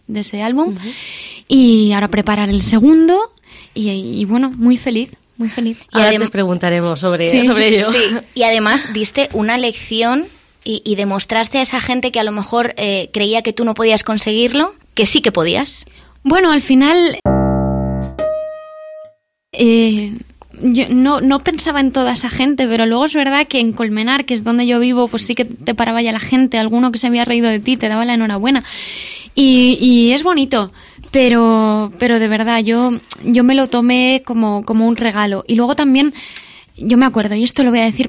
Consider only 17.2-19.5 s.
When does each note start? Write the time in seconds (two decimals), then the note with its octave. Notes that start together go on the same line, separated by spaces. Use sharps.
17.26 C2
18.19 D#5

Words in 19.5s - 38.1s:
eh, yo no, no pensaba en toda esa gente, pero luego es verdad que en Colmenar, que es donde yo vivo, pues sí que te paraba ya la gente, alguno que se había reído de ti te daba la enhorabuena. Y, y es bonito, pero, pero de verdad yo, yo me lo tomé como, como un regalo. Y luego también, yo me acuerdo, y esto lo voy a decir